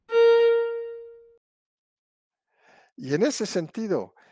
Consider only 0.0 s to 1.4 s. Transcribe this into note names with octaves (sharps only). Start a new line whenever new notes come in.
A#4